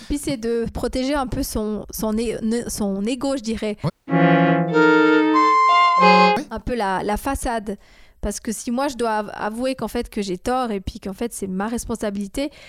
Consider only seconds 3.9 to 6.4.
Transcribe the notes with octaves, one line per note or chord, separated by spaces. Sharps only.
E3 F3 C#4
D#4 A4 A#4
C6
F5
F#3 G#4 C5